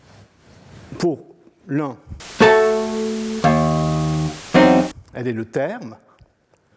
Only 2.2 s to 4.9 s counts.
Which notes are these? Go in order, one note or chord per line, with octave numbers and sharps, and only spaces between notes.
A3 F#4 A4 E5 A5
D#2
E2 F#3 C4 D#4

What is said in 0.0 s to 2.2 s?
Pour l'un,